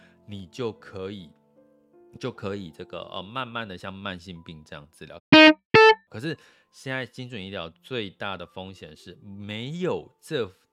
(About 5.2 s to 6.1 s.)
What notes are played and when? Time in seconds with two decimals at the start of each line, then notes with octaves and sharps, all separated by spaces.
5.33 D#4
5.75 A4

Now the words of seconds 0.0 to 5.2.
你就可以就可以这个呃慢慢的像慢性病这样治疗。